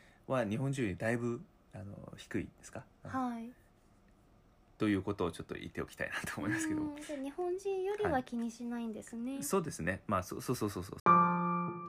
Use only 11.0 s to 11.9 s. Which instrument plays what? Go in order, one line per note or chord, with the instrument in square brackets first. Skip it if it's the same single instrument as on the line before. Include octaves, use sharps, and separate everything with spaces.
[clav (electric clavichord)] F3 [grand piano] D6